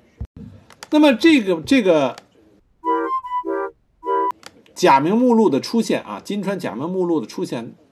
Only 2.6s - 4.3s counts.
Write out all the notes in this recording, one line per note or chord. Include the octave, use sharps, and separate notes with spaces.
E4 G4 A#4 C#5 B5
C6
B5
E4 G4 A#4 C#5
E4 G4 A#4 C#5 B5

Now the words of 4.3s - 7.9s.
假名目录的出现啊，金川假名目录的出现